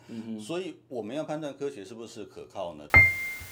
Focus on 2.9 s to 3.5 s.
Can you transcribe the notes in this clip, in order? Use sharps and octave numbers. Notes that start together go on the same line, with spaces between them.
C7